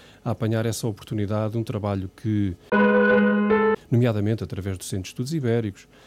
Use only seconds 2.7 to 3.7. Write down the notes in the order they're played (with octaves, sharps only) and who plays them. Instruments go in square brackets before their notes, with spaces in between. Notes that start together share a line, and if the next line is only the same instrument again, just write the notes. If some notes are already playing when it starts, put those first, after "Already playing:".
[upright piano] G#3 [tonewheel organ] B4
[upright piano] G#3
A4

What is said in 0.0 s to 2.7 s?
a apanhar essa oportunidade, um trabalho que,